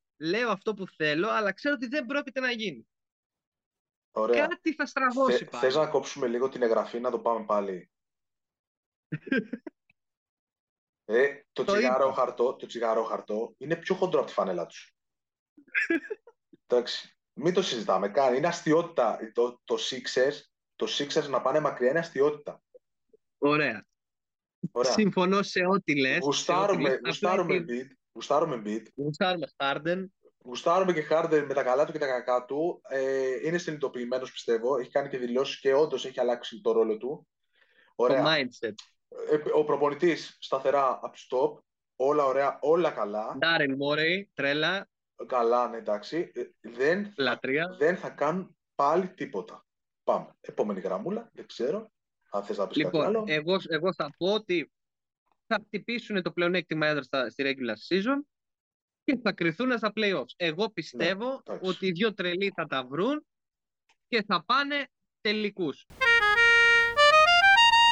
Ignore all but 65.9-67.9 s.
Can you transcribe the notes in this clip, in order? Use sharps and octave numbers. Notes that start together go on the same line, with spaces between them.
C5
A#4
G#4
A#4
D5
D#5
F5
G5
A#5
A#5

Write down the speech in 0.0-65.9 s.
λέω αυτό που θέλω, αλλά ξέρω ότι δεν πρόκειται να γίνει. Ωραία. Κάτι θα στραβώσει Θε, πάλι. θες να κόψουμε λίγο την εγγραφή, να το πάμε πάλι; Ε, το, Το τσιγάρο είπα. χαρτό, το τσιγάρο χαρτό είναι πιο χοντρό από τη φανέλα τους. Εντάξει. Μην το συζητάμε καν. Είναι αστείωτητα. Το, το Sixers, το Sixers να πάνε μακριά είναι αστείωτητα. Ωραία. Ωραία. Συμφωνώ σε ό,τι λες. σε ό,τι Γουστάρουμε, λες. γουστάρουμε Απλά beat, γουστάρουμε beat, Γουστάρουμε Harden. γουστάρουμε και Harden με τα καλά του και τα κακά του. Ε, είναι συνειδητοποιημένος, πιστεύω. Έχει κάνει και δηλώσεις και όντως έχει αλλάξει το ρόλο του. Το Ωραία. mindset. Ε, Ο προπονητής σταθερά από stop. Όλα ωραία, όλα καλά. Darren Morey, τρέλα, Καλά, ναι, εντάξει. Ε, Δεν, λατρεία. δεν θα κάνουν πάλι τίποτα. Πάμε. Επόμενη γραμμούλα. Δεν ξέρω. Αν θες να πεις κάτι Λοιπόν, άλλο. εγώ, εγώ θα πω ότι θα χτυπήσουν το πλεονέκτημα έδρα στα, στη regular season και θα κρυθούν στα playoffs. Εγώ πιστεύω Ναι, εντάξει. ότι οι δύο τρελοί θα τα βρουν και θα πάνε τελικούς.